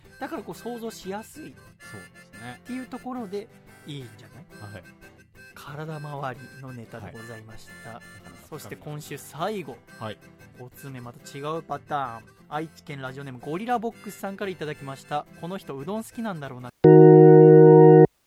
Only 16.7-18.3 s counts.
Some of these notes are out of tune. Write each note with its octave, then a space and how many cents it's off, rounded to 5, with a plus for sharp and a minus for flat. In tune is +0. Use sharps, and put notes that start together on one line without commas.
D#3 +20 F#4 +0 A#4 +0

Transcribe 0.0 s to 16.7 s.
だからこう想像しやすい。っそうですね。ていうところでいいんじゃない？はい。体周りのネタでございました、そして今週最後。はい。5つ目また違うパターン。愛知県ラジオネームゴリラボックスさんからいただきました。この人うどん好きなんだろうな。